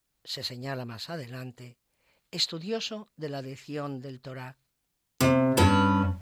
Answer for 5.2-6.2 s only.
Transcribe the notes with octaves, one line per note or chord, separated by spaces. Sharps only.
C3
G2 C#4 B4 A5